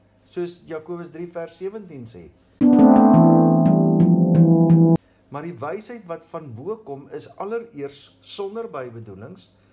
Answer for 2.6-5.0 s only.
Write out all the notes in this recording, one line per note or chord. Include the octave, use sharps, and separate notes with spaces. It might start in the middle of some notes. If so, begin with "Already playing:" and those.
B3 D4
D4
A3 C4
A3
E3
G3
F3
E3
E3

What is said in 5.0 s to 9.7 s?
Maar die wysheid wat van bo kom is allereers sonder bybedoelings